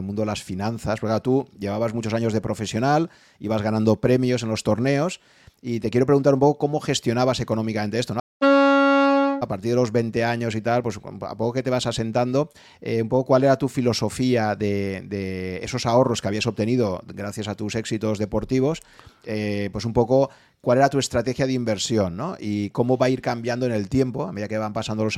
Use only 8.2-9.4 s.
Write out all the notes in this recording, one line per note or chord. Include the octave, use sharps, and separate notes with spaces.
C#4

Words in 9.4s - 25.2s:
A partir de los 20 años y tal, pues a poco que te vas asentando, eh, un poco cuál era tu filosofía de, esos ahorros que habías obtenido gracias a tus éxitos deportivos, eh, pues un poco cuál era tu estrategia de inversión, ¿no? Y cómo va a ir cambiando en el tiempo, a medida que van pasando los